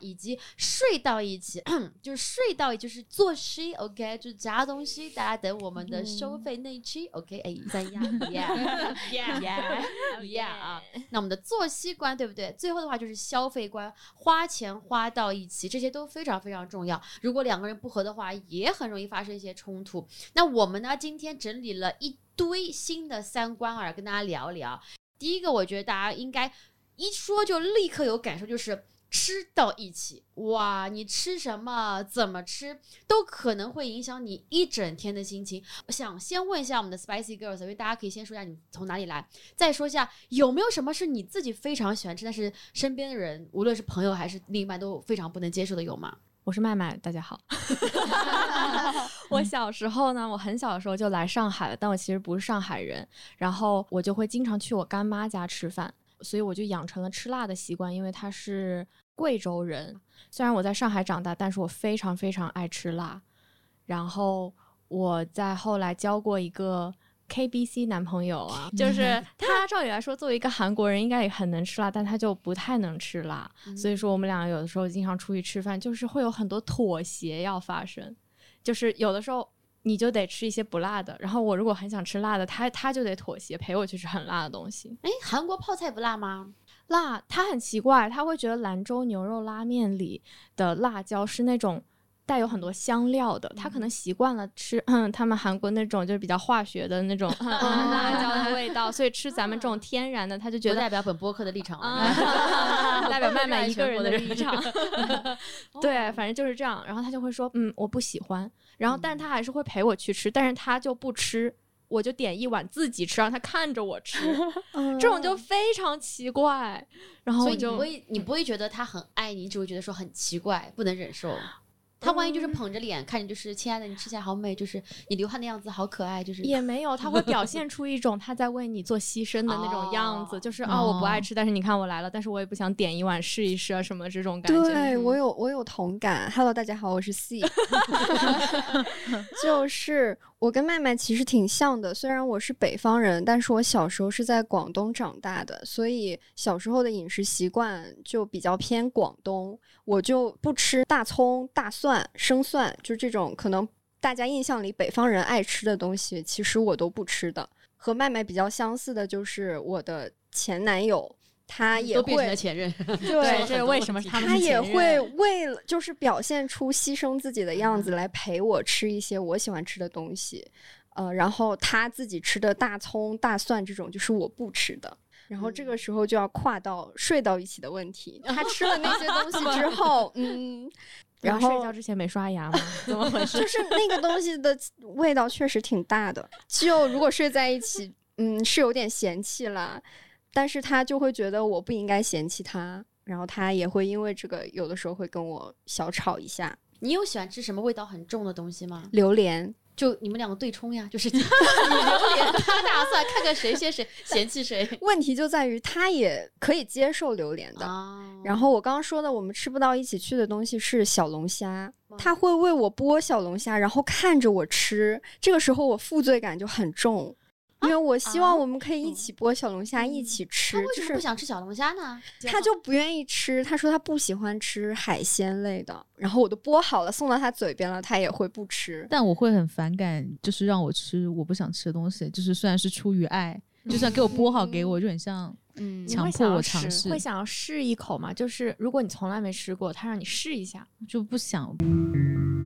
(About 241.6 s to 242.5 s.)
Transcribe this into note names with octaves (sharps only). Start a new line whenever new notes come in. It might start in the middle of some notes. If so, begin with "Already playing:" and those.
Already playing: F#2 C#3 E3 E4
F#2
C#3
F#2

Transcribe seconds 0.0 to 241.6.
以及睡到一起，就是睡到就是作息，OK，就是夹东西。大家等我们的收费那一期，OK，哎，三亚，Yeah，Yeah，Yeah，Yeah 啊。那我们的作息观对不对？最后的话就是消费观，花钱花到一起，这些都非常非常重要。如如果两个人不合的话，也很容易发生一些冲突。那我们呢，今天整理了一堆新的三观啊，跟大家聊一聊。第一个，我觉得大家应该一说就立刻有感受，就是吃到一起。哇，你吃什么，怎么吃，都可能会影响你一整天的心情。想先问一下我们的 Spicy Girls，因为大家可以先说一下你从哪里来，再说一下有没有什么是你自己非常喜欢吃，但是身边的人，无论是朋友还是另一半，都非常不能接受的，有吗？我是麦麦，大家好。我小时候呢，我很小的时候就来上海了，但我其实不是上海人。然后我就会经常去我干妈家吃饭，所以我就养成了吃辣的习惯。因为她是贵州人，虽然我在上海长大，但是我非常非常爱吃辣。然后我在后来教过一个。K B C 男朋友啊， 就是他。照理来说，作为一个韩国人，应该也很能吃辣，但他就不太能吃辣。所以说，我们两个有的时候经常出去吃饭，就是会有很多妥协要发生。就是有的时候你就得吃一些不辣的，然后我如果很想吃辣的，他他就得妥协陪我去吃很辣的东西。哎，韩国泡菜不辣吗？辣，他很奇怪，他会觉得兰州牛肉拉面里的辣椒是那种。带有很多香料的，他可能习惯了吃，嗯， 他们韩国那种就是比较化学的那种 辣椒的味道， 所以吃咱们这种天然的，他就觉得代表本播客的立场啊。啊， 代表麦麦一个人的立场。对，反正就是这样。然后他就会说，嗯，我不喜欢。然后，但是他还是会陪我去吃，但是他就不吃，我就点一碗自己吃，让他看着我吃。这种就非常奇怪。然后所以你就不会，你不会觉得他很爱你，你只会觉得说很奇怪，不能忍受。他万一就是捧着脸看着，就是亲爱的，你吃起来好美，就是你流汗的样子好可爱，就是也没有，他会表现 出一种他在为你做牺牲的那种样子，哦就是啊、我不爱哦。吃，但是你看我来了，但是我也不想点一碗试一试啊，什么这种感觉。对我有我有同感。Hello，大家好，我是 C，就是我跟麦麦其实挺像的，虽然我是北方人，但是我小时候是在广东长大的，所以小时候的饮食习惯就比较偏广东，我就不吃大葱、大蒜、生蒜，就这种可能大家印象里北方人爱吃的东西，其实我都不吃的。和麦麦比较相似的就是我的前男友，他也都变成会前任。对， 这是为什么他们是他也会为了就是表现出牺牲自己的样子来陪我吃一些我喜欢吃的东西，呃，然后他自己吃的大葱、大蒜这种就是我不吃的。然后这个时候就要跨到睡到一起的问题。他吃了那些东西之后，嗯，然后睡觉之前没刷牙吗？怎么回事？就是那个东西的味道确实挺大的。就如果睡在一起，嗯，是有点嫌弃啦，但是他就会觉得我不应该嫌弃他，然后他也会因为这个有的时候会跟我小吵一下。你有喜欢吃什么味道很重的东西吗？榴莲，就你们两个对冲呀，就是你 榴莲，他大蒜，看看谁先谁嫌弃谁问题就在于他也可以接受榴莲的。啊然后我刚刚说的，我们吃不到一起去的东西是小龙虾，他会为我剥小龙虾，然后看着我吃。这个时候我负罪感就很重，因为我希望我们可以一起剥小龙虾，一起吃。他为什么不想吃小龙虾呢？他就不愿意吃，他说他不喜欢吃海鲜类的。然后我都剥好了送到他嘴边了，他也会不吃。但我会很反感，就是让我吃我不想吃的东西，就是虽然是出于爱，就算给我剥好给我，就很像嗯你强迫我会想要尝试会想要试一口吗？就是如果你从来没吃过，他让你试一下，就不想。